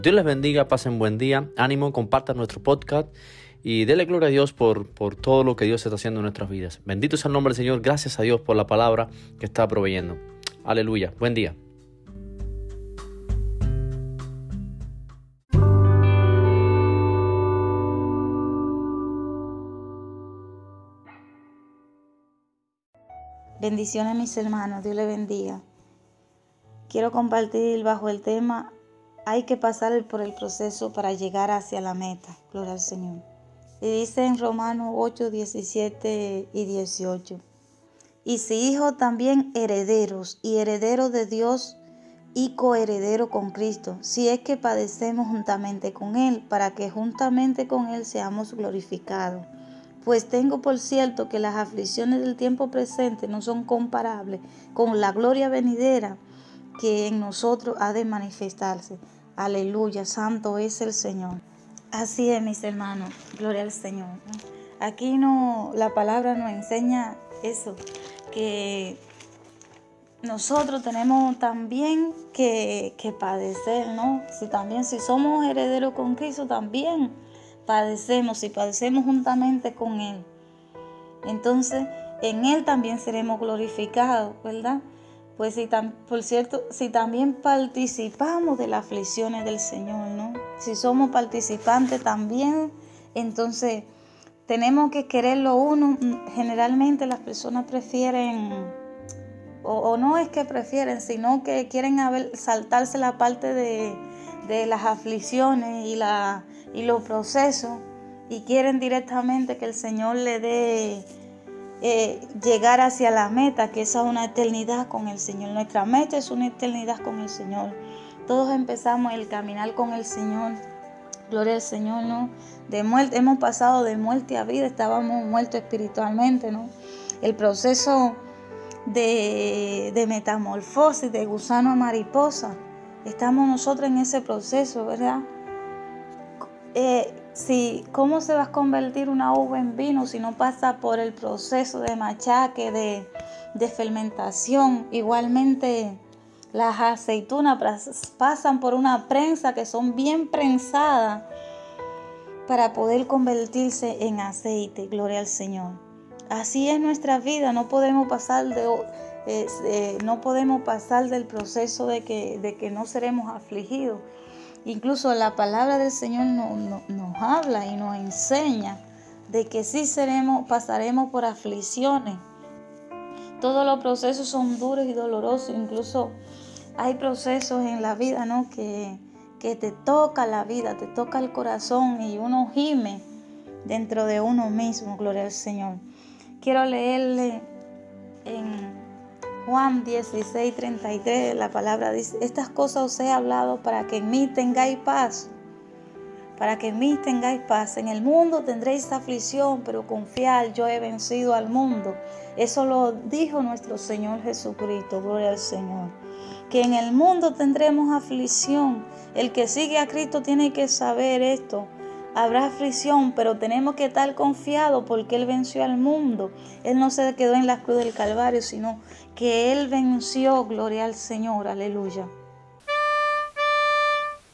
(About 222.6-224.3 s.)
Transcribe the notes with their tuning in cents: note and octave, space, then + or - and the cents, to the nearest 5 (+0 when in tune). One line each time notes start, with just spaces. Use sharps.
D5 +20
D5 +10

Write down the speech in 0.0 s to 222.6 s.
Dios les bendiga, pasen buen día, ánimo, compartan nuestro podcast y dele gloria a Dios por, por todo lo que Dios está haciendo en nuestras vidas. Bendito sea el nombre del Señor, gracias a Dios por la palabra que está proveyendo. Aleluya, buen día. Bendiciones mis hermanos, Dios les bendiga. Quiero compartir bajo el tema, hay que pasar por el proceso para llegar hacia la meta. Gloria al Señor. Y dice en Romanos 8, 17 y 18. Y si hijos también herederos y herederos de Dios y coheredero con Cristo, si es que padecemos juntamente con Él, para que juntamente con Él seamos glorificados. Pues tengo por cierto que las aflicciones del tiempo presente no son comparables con la gloria venidera que en nosotros ha de manifestarse. Aleluya, santo es el Señor. Así es, mis hermanos, gloria al Señor. Aquí no, la palabra nos enseña eso, que nosotros tenemos también que, que padecer, ¿no? Si también, si somos herederos con Cristo, también padecemos y padecemos juntamente con Él. Entonces, en Él también seremos glorificados, ¿verdad? Pues si tam- por cierto, si también participamos de las aflicciones del Señor, ¿no? Si somos participantes también, entonces tenemos que quererlo uno. Generalmente las personas prefieren, o, no es que prefieren, sino que quieren haber- saltarse la parte de, las aflicciones y, y los procesos y quieren directamente que el Señor le dé eh, llegar hacia la meta, que esa es una eternidad con el Señor. Nuestra meta es una eternidad con el Señor. Todos empezamos el caminar con el Señor. Gloria al Señor, ¿no? Hemos pasado de muerte a vida, estábamos muertos espiritualmente, ¿no? El proceso de, de metamorfosis, de gusano a mariposa, estamos nosotros en ese proceso, ¿verdad? Eh, si, ¿Cómo se va a convertir una uva en vino si no pasa por el proceso de machaque, de, de fermentación? Igualmente, las aceitunas pasan por una prensa que son bien prensadas para poder convertirse en aceite. Gloria al Señor. Así es nuestra vida, no podemos pasar de eh, no podemos pasar del proceso de que, de que no seremos afligidos. Incluso la palabra del Señor no- no- nos habla y nos enseña de que sí seremos, pasaremos por aflicciones. Todos los procesos son duros y dolorosos, incluso hay procesos en la vida, ¿no? Que, que te toca la vida, te toca el corazón y uno gime dentro de uno mismo, gloria al Señor. Quiero leerle en Juan 16, 33, la palabra dice, estas cosas os he hablado para que en mí tengáis paz. Para que en mí tengáis paz. En el mundo tendréis aflicción, pero confiad, yo he vencido al mundo. Eso lo dijo nuestro Señor Jesucristo, gloria al Señor. Que en el mundo tendremos aflicción. El que sigue a Cristo tiene que saber esto. Habrá aflicción, pero tenemos que estar confiados porque Él venció al mundo. Él no se quedó en la cruz del Calvario, sino que Él venció, gloria al Señor, aleluya.